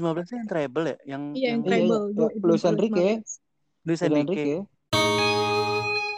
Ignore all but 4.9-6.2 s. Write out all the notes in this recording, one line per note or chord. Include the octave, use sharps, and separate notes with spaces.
A2 D#4 G#4 C#6 C#7
G#5